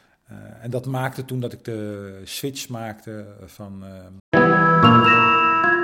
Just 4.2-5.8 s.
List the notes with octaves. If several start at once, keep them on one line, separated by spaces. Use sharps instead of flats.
E3 G3 B3 E4 G#6
A#2 D4 F4 C#6 E6 F7
A#4 A#6 E7 F7
F4 G#6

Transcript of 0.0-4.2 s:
Uh, en dat maakte toen dat ik de switch maakte van, uh,